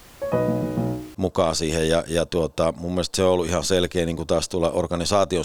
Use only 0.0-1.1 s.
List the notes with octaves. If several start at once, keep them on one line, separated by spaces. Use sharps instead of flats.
C#5
B1 B4 D#5
B1
B1
B1